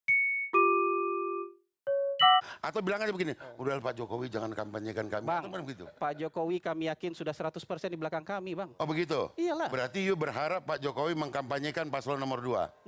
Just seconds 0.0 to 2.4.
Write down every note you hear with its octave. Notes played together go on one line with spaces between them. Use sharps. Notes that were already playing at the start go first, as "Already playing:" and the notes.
C#7
F4 G4 D6 D#7
C#5
F#5 D6 E6 A#6 B6 F#7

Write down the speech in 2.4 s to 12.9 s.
atau bilang aja begini, udah Pak Jokowi jangan kampanyekan kami Bang, atau kan begitu. Pak Jokowi kami yakin sudah 100% di belakang kami, Bang. Oh begitu? Iyalah. Berarti you berharap Pak Jokowi mengkampanyekan paslon nomor 2?